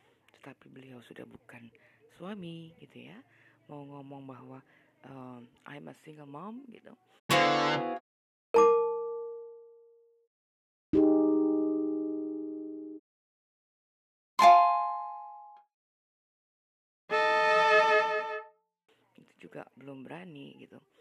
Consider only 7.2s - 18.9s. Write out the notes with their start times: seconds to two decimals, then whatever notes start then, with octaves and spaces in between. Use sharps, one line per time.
7.31 D3 B3 E4 F#4 G#4 C5 F5
8.54 A#4 A5 D6
10.93 D#4 G4 G#4
14.39 F5 G#5 A5 C6
17.11 A4 D#5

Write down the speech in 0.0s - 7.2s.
tetapi beliau sudah bukan suami gitu ya. Mau ngomong bahwa um, I'm a single mom gitu.